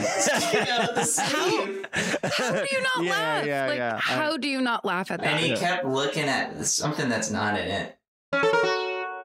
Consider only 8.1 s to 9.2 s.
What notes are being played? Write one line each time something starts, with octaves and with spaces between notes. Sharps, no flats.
C#4
A4
A#4
F#4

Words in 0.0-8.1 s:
sticking out the sleeve. How do you not Yeah, laugh? yeah, like yeah. how um, do you not laugh at that? And he kept looking at something that's not in it.